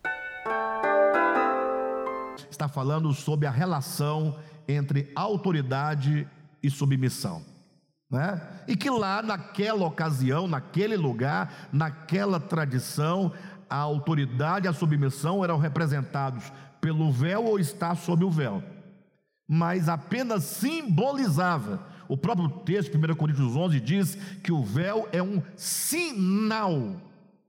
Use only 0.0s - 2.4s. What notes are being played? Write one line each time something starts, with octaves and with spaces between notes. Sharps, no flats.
F#5 A5
A3 G5
D4 G4
E4 B4 F5
C4 A4 D#6 E6
C6